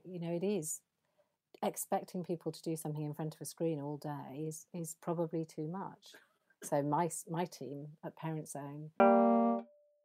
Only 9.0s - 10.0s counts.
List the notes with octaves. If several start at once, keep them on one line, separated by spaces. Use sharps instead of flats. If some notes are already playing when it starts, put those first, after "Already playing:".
Already playing: G3 A#3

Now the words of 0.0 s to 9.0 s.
you know, it is expecting people to do something in front of a screen all day is is probably too much. So my my team at Parent Zone